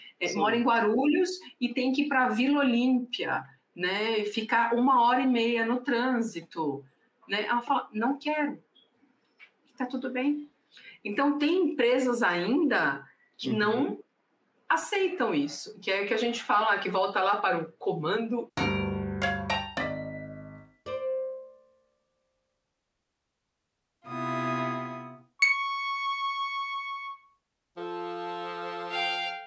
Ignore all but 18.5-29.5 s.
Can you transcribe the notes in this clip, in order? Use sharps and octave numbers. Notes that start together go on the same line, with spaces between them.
D2 G2 B2 A#4
C#5 F5
G5 A5 A#5
G#1 D5 D#5 B6
C5 D5
C3 B3 E4 F4 D#6
C#6 C#7
F3 A4
F5 G5